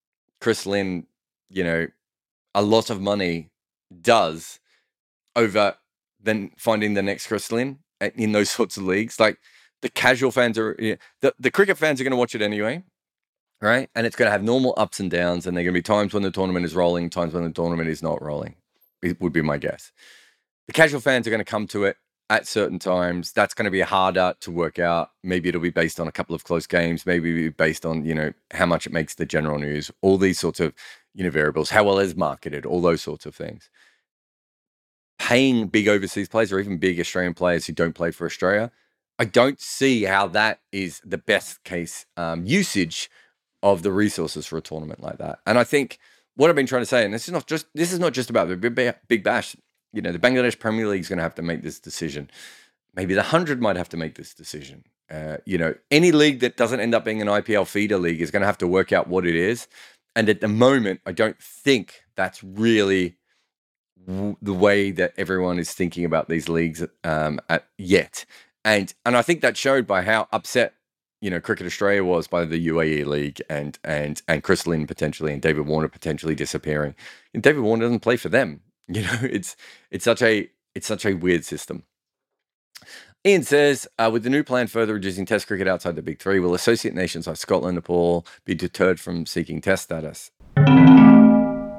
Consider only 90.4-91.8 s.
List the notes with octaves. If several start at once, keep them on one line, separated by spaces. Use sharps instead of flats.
D3
C4
E3
C4
A3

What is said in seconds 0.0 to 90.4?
chris lynn you know a lot of money does over than finding the next Chris Lynn in those sorts of leagues. Like the casual fans are, the, the cricket fans are going to watch it anyway, right? And it's going to have normal ups and downs, and there are going to be times when the tournament is rolling, times when the tournament is not rolling. It would be my guess. The casual fans are going to come to it at certain times. That's going to be harder to work out. Maybe it'll be based on a couple of close games. Maybe based on you know how much it makes the general news. All these sorts of you know variables. How well is marketed. All those sorts of things paying big overseas players or even big Australian players who don't play for Australia, I don't see how that is the best case um, usage of the resources for a tournament like that. And I think what I've been trying to say, and this is not just this is not just about the Big Bash. You know, the Bangladesh Premier League is going to have to make this decision. Maybe the hundred might have to make this decision. Uh, you know, any league that doesn't end up being an IPL feeder league is going to have to work out what it is. And at the moment, I don't think that's really the way that everyone is thinking about these leagues um, at, yet. And and I think that showed by how upset you know Cricket Australia was by the UAE league and and and Chris Lynn potentially and David Warner potentially disappearing. And David Warner doesn't play for them. You know, it's it's such a it's such a weird system. Ian says, uh, with the new plan further reducing Test cricket outside the Big Three, will associate nations like Scotland, Nepal be deterred from seeking Test status?